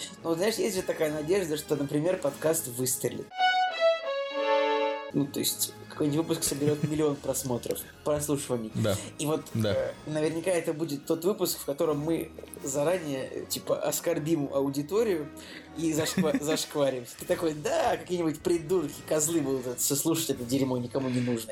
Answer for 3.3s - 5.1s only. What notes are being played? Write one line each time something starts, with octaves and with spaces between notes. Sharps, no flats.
F#5
E5
C#5
D4 A4